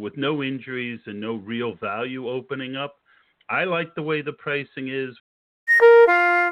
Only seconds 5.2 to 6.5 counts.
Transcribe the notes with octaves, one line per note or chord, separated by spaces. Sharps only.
A#6
A#4
F4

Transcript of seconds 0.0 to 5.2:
with no injuries and no real value opening up, I like the way the pricing is.